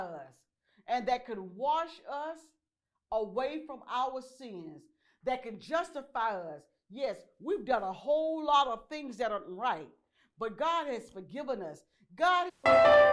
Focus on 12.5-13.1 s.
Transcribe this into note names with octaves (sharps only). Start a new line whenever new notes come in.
C4 E5
D5